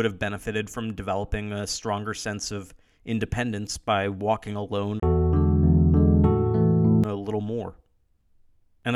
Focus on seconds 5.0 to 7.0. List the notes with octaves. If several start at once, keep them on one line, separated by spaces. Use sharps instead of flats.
E2 F#4 A4
D3 G#3
E2
D3 G#3
A2 F#4 A4
E3 A3
A2